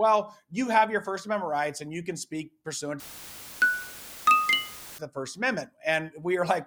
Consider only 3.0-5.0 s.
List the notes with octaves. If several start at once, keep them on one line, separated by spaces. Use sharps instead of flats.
F#6
D#6 E7
C7 F#7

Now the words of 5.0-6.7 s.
to the First Amendment." And we are like,